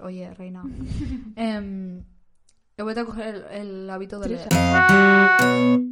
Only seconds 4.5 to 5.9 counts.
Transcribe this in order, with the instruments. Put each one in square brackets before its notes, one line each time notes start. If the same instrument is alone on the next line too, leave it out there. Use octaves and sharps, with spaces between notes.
[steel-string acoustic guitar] F2 D#5 F5
[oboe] F#4
[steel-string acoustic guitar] G3
B2 C#5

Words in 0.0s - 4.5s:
Oye, reina. Em, he vuelto a coger el, el hábito de ¿Tres leer.